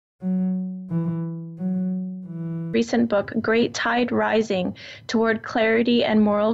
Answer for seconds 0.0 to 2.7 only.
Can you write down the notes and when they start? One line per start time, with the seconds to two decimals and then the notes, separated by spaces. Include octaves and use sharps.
0.21 F#3
0.90 E3
1.58 F#3
2.27 E3